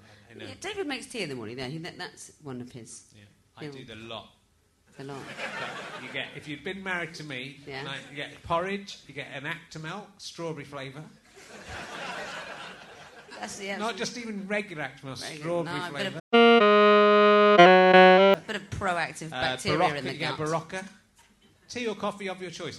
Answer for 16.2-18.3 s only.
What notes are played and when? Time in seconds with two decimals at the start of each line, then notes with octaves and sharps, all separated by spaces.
16.34 A#3
16.60 G#3
17.58 F3
17.66 F#3
17.93 F#3
18.18 G3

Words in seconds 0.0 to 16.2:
Yeah, David makes tea in the morning. There, that, that's one of his. Yeah, I do the lot. A lot. But you get if you've been married to me, Yeah. I- you get porridge, you get an Actimel, strawberry flavour. That's yeah. Not just even regular Actimel, strawberry No, a bit flavour.